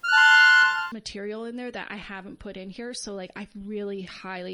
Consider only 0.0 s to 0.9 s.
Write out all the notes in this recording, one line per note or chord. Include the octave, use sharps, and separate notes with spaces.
A5 C6 F6 F#6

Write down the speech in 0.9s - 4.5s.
material in there that I haven't put in here. So like I really highly,